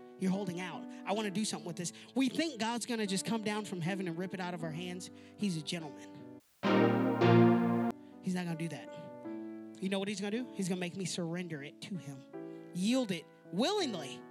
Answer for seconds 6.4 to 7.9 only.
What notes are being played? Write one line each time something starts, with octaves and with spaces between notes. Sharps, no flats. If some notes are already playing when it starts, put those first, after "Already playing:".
A#2 G3 C4 D#4 A#4
A#2 F3 A#3 F4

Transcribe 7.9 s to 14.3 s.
He's not going to do that. You know what He's going to do? He's going to make me surrender it to Him, yield it willingly.